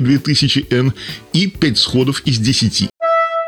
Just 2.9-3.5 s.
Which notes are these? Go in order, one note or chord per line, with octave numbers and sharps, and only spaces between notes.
E5